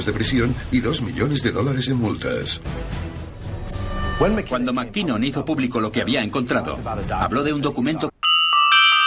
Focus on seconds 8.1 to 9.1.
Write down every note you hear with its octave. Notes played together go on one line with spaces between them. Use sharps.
D#6 E6 F7 F#7
D6
E6 G6 D7 F#7 G7
D#6